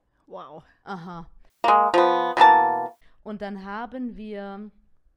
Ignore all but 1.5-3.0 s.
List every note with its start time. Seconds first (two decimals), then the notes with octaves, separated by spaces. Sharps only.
1.64 G#3 A#3
1.94 F3 B3
2.37 B2 E3 A#3 A5